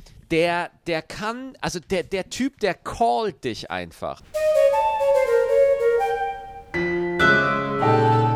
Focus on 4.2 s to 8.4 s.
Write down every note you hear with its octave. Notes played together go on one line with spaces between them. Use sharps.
D#5
C#5
A5
C#5
C5
A#4
C#5
A#4
G5
F3 B6
C#3 G#3 E5 D6 E6 F#6 B6
A#2 D#4 G4 A4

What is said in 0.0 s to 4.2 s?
der, der kann, also der, der Typ, der callt dich einfach.